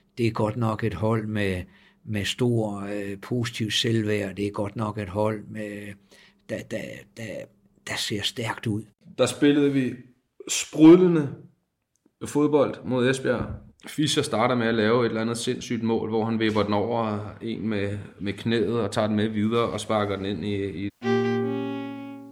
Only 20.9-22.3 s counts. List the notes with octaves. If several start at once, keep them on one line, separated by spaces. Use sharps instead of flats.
A#2 G4
C#4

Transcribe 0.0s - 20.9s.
det er godt nok et hold med, med stor øh, positiv selvværd, det er godt nok et hold, med, der, der, der, der ser stærkt ud. Der spillede vi sprudlende fodbold mod Esbjerg. Fischer starter med at lave et eller andet sindssygt mål, hvor han vipper den over en med, med knæet og tager den med videre og sparker den ind i, i